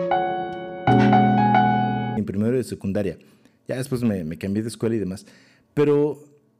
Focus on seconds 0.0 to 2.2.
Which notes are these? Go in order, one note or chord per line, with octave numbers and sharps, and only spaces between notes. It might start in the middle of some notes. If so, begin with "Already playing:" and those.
Already playing: F3 C#5
F#5
B2 G#3 C#4 F#4 F#5
F#5
G#5
F#5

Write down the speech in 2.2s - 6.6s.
en primero de secundaria. Ya después me, cambié de escuela y demás. Pero